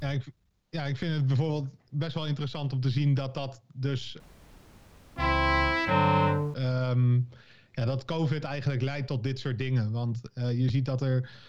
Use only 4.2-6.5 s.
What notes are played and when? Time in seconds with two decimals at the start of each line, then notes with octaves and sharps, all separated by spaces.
5.18 C#2 E3 C4 E4
5.87 G2 D3 F#3 C4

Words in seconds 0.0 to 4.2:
Ja, ik, ja, ik vind het bijvoorbeeld best wel interessant om te zien dat dat dus.